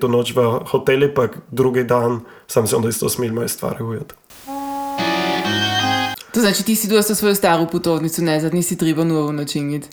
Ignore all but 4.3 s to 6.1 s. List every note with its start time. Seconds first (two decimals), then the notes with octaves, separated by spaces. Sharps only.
4.47 C#4
4.99 F3 F#3 E4 F#4 G#4 D5
5.45 G#2 F#4 G6
5.80 C4 G#4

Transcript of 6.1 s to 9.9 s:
To znači ti si dosta svoju staru putovnicu nazad, nisi treba novu načiniti.